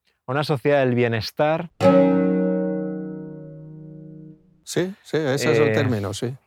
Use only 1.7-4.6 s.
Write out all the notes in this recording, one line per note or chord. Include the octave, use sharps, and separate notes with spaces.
D#3 F#3 C#4